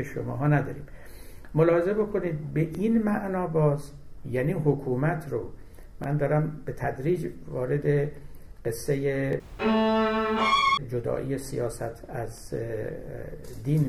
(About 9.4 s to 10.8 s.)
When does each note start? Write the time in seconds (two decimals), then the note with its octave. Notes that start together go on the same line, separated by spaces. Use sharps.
9.59 A3
10.38 C#6 D6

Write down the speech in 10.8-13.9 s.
جدایی سیاست از دین